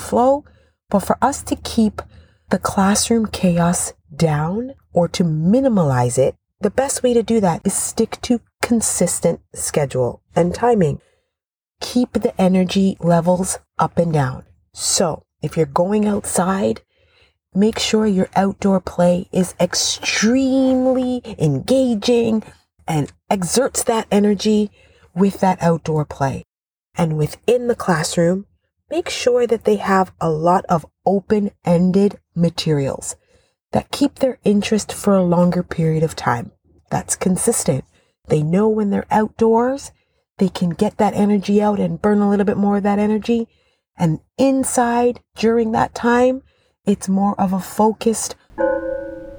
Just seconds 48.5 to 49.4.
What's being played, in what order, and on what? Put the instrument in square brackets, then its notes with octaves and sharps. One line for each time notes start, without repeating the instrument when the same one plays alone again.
[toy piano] D#4 E4 C5 C#5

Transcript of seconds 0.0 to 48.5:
flow, but for us to keep the classroom chaos down or to minimize it, the best way to do that is stick to consistent schedule and timing. Keep the energy levels up and down. So if you're going outside, make sure your outdoor play is extremely engaging and exerts that energy with that outdoor play. And within the classroom, make sure that they have a lot of open ended materials that keep their interest for a longer period of time. That's consistent. They know when they're outdoors, they can get that energy out and burn a little bit more of that energy. And inside during that time, it's more of a focused,